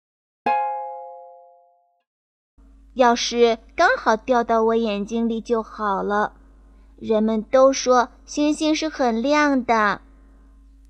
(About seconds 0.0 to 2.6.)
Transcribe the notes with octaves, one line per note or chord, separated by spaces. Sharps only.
C5 F5 G#5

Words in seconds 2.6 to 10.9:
要是刚好掉到我眼睛里就好了。”人们都说星星是很亮的。